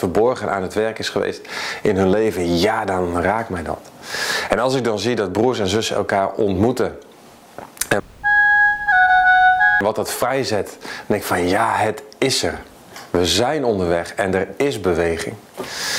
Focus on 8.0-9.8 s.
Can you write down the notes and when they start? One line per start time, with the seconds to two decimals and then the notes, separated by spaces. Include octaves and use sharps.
8.25 G#5
8.88 G#5
8.92 F#5
9.08 F#5
9.25 F#5
9.60 G#5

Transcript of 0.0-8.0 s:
verborgen aan het werk is geweest in hun leven, ja, dan raakt mij dat. En als ik dan zie dat broers en zussen elkaar ontmoeten en